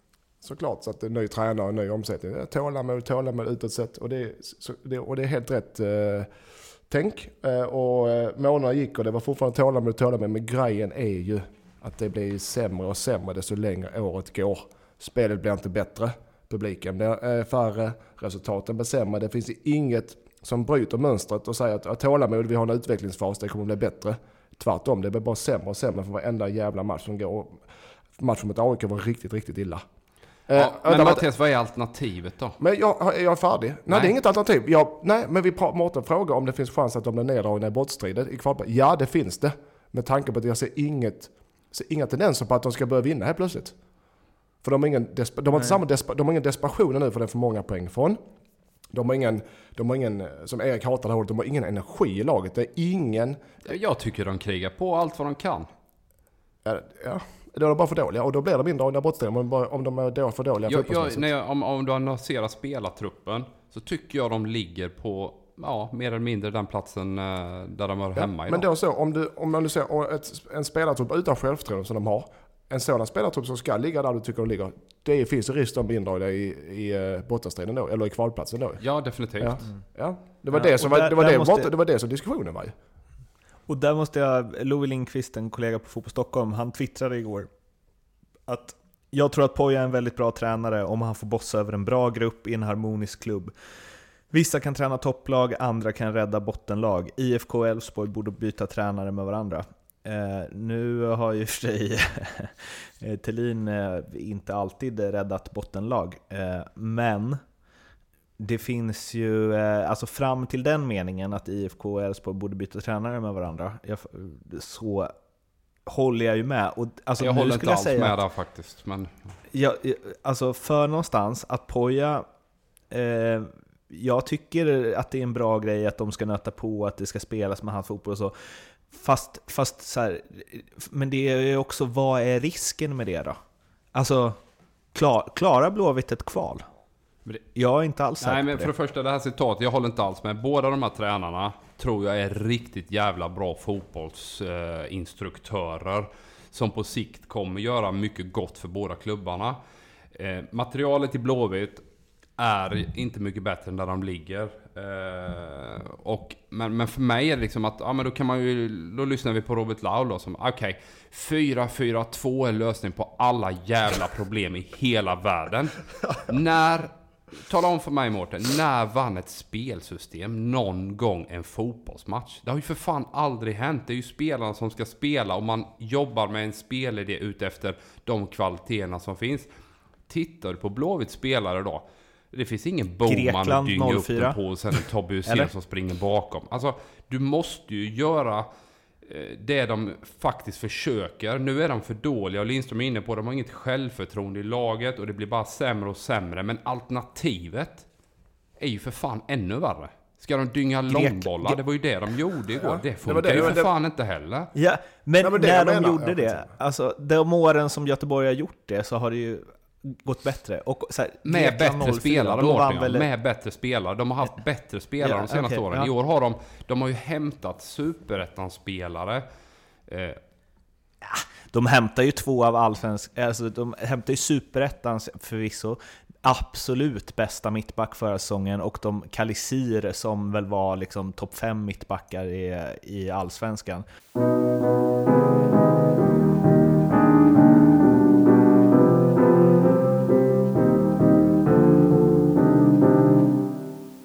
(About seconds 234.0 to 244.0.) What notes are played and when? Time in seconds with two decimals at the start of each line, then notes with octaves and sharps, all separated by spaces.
234.15 B2 B3 D#4
234.61 B2 B3 D#4
235.06 C3 D#3 G#3 B3 D#4
235.52 C3 D#3 G#3 B3 D#4
235.98 D#2 D#3 G3
236.44 D#2 D#3 G3
236.89 D#2 D#3 G#3 D4
237.35 D#2 D#3 G#3 D4
237.80 B2 G3 D4
238.26 B2 G3 D4
238.72 C3 F3 B3
239.16 C3 F3 B3
239.63 C3 G3 C4
240.08 C3 G3 C4
240.54 D#2 D#3 G3 C4 D#4
240.99 D#2 D#3 G3 C4 D#4
241.45 D#2 D3 F3
241.90 D#2 D3 F3
242.36 C3 D#3 G3 D4
242.81 C3 D#3 G3 D4